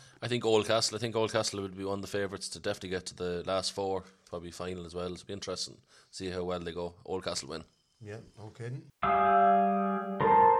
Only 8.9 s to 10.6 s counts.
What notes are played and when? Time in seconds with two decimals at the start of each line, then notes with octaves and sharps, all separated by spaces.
9.03 G3 G#4 F5 E6
10.21 A#4 C5 A5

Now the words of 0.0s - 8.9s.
I think Oldcastle. I think Oldcastle would be one of the favourites to definitely get to the last four, probably final as well. It'll be interesting. See how well they go. Oldcastle win. Yeah, okay.